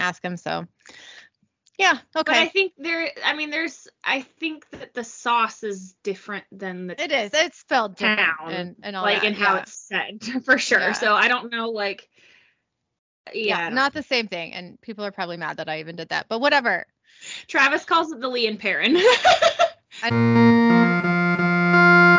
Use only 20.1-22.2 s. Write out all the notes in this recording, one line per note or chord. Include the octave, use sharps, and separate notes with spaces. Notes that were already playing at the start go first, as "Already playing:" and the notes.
Already playing: A#2
A#3
F3
F3
F3
F4